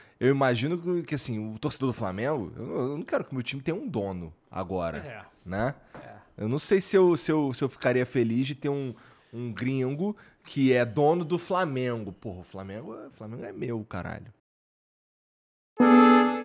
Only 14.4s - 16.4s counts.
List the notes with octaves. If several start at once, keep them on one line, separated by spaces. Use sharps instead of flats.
B3 D4 G#4 A4